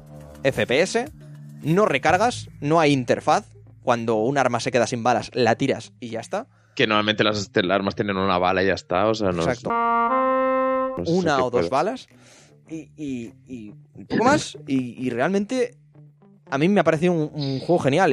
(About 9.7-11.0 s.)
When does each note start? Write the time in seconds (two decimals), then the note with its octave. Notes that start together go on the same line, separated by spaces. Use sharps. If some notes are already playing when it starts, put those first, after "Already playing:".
Already playing: A#3
10.09 C4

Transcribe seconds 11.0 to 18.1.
no es una o dos balas. Y, y- y un poco más. Y, y realmente a mí me ha parecido un, un juego genial.